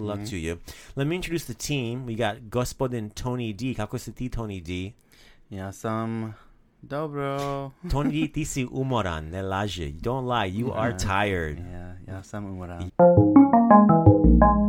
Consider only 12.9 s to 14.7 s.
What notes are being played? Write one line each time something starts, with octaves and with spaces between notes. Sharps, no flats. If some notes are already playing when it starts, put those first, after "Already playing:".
F3
G#2
C#4
A#3
G#3
E3
G#2
A#1
G#3